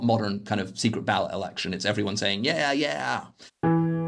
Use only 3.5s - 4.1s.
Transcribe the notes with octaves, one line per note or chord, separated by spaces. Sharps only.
E3